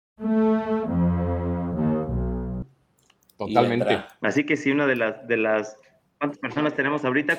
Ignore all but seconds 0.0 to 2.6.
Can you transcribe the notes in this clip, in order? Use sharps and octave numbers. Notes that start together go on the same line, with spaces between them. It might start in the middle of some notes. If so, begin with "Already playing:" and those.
A3
F2
D#2
B1